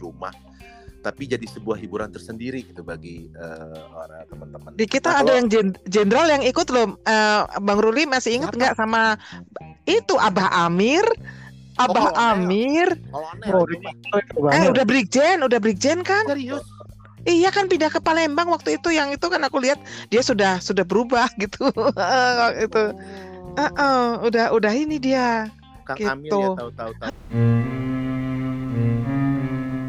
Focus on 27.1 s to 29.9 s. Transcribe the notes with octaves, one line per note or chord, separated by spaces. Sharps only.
A#2
C3
A#2
C#3
C3